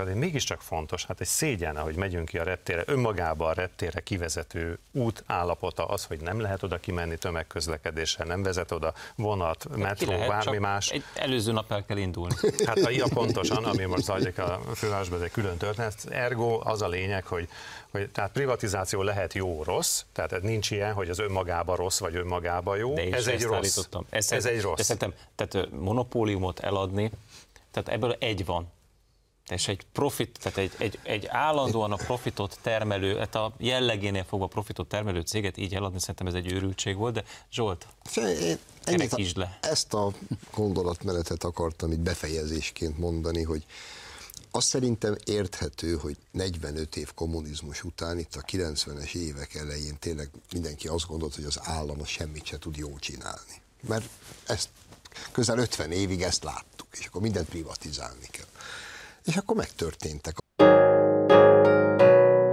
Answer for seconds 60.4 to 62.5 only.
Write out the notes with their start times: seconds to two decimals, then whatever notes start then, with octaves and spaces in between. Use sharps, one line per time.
60.59 G#2 D#3 F#3 G#4
61.29 G#2 D#3 F#3 G#4
61.65 A#4
61.99 B2 F#3 B4